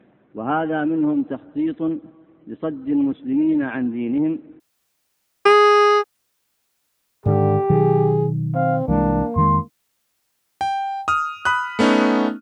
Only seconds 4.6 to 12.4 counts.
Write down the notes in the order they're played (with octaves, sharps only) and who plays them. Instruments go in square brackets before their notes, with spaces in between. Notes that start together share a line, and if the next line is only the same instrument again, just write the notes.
[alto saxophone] G#4
[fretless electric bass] G#2 D#3 [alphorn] D3 [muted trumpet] G4
[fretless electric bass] B2 D#3 F#3 [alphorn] G#4
[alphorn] C4 [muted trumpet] F5
[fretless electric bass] C2 E3 G#3 [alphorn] A#3 [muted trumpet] D4
[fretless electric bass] F2 D#3 G#3 [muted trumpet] C6
[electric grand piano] G5
D#6 F6
B5 D#6 F#6
A3 B3 C#4 D#4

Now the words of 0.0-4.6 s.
وهذا منهم تخطيط لصد المسلمين عن دينهم